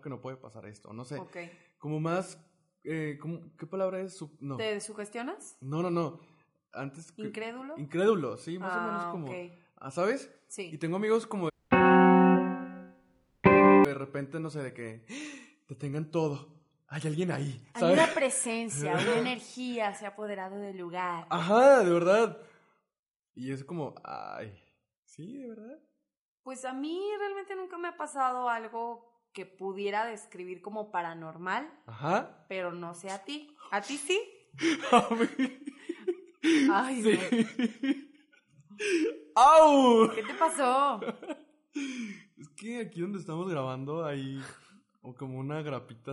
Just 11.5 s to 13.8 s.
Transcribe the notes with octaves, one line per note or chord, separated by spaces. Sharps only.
F#3 C4 F#4
G3 D4 G4 C5